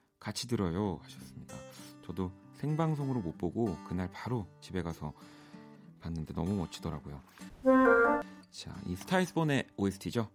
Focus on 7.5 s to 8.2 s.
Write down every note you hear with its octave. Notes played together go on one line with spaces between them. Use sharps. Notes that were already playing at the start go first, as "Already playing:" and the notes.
C4
A#3
D4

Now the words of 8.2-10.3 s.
자, A Star Is Born의 OST죠.